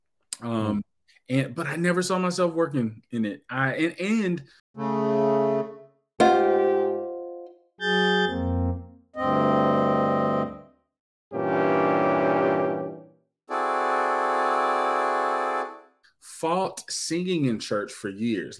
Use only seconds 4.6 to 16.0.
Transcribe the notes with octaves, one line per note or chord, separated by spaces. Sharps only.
C#3 A3
G#2 F4 G4 C5 D#5 F#5
F#3 G#4 G6 A6
F2 A#3 C4
D2 G2 C4 D#5
G2 A#2 E3 C#4 D4 G4
C4 E4 F#4 G#4 A4 D5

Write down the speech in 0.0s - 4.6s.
Um and but I never saw myself working in it. I and, and